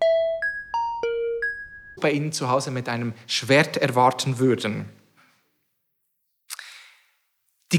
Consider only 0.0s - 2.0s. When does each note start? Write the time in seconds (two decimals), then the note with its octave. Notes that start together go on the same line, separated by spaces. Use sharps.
0.02 E5
0.42 G#6
0.74 A#5
1.03 A#4
1.42 G#6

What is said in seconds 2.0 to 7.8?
bei Ihnen zu Hause mit einem Schwert erwarten würden. Die